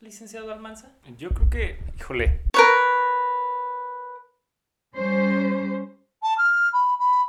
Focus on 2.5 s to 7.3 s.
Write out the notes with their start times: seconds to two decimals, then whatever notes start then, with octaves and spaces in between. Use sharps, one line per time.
2.54 A#4 B4 C#5
4.95 G3 C#4 C5
6.22 A5
6.37 F6
6.73 B5
6.99 B5